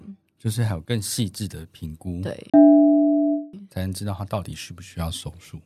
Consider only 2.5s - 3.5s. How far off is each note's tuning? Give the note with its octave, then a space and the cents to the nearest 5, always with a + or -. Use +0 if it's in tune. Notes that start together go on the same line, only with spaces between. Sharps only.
D4 +0 E5 +0